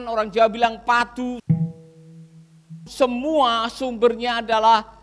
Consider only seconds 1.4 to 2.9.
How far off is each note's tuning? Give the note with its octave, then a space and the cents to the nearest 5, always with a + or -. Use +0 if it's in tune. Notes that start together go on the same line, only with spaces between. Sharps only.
E3 -30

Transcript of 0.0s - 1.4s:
Orang Jawa bilang padu.